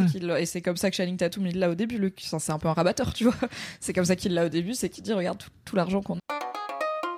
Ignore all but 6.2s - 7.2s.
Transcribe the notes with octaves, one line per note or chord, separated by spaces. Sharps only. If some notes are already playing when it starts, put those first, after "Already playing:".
D4
B2
G#4
C#3
D#5
F4